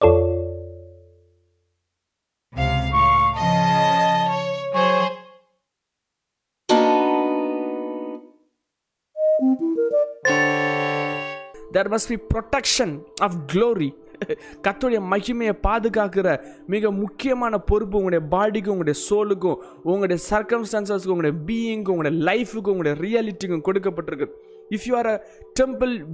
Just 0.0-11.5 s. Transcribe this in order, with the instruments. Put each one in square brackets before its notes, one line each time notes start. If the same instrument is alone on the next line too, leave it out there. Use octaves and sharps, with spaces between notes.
[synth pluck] F2 F4 A4 C#5 D5
[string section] C#2 C3 F5
[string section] A2 F5 [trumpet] C#6
[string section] C#3 F3 D#5 [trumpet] A5
[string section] C#5
[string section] F#3 G#4 C5 [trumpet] C#5
[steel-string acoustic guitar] A#3 B3 D4 D#4 F#4 A4
[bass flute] D#5
C4
E4
A#4
D5
[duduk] D3 [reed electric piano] D4 C5 [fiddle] G4 C#5 [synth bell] A6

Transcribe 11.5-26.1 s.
there must be protection of glory கத்துடைய மகிமையை பாதுகாக்கிற மிக முக்கியமான பொறுப்பு உங்களுடைய பாடிக்கும் உங்களுடைய சோலுக்கும் உங்களுடைய சர்க்கம்ஸ்டான்சஸ்க்கும் உங்களுடைய பீயிங்க்கும் உங்களுடைய லைஃபுக்கும் உங்களுடைய ரியாலிட்டிக்கும் கொடுக்கப்பட்டிருக்கு. If you are a temple